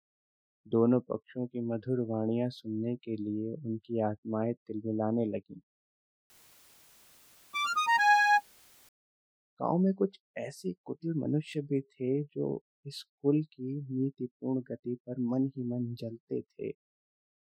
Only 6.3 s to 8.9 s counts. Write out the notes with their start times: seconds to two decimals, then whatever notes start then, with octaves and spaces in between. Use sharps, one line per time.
7.54 D6
7.65 F6
7.76 D#6
7.87 A#5
7.98 G#5